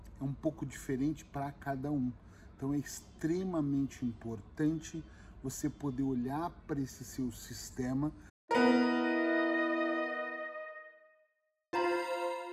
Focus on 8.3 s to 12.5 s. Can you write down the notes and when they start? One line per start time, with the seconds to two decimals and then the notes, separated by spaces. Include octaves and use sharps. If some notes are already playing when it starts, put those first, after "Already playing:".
8.51 B3 E4 A#4 D#5
11.73 F4 C5 F5 A#5 B5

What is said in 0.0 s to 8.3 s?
É um pouco diferente para cada um. Então é extremamente importante você poder olhar para esse seu sistema